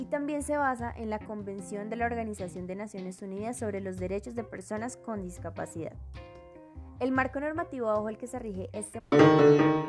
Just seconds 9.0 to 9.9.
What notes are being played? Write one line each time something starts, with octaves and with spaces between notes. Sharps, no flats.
D3
D#3
D3
D#3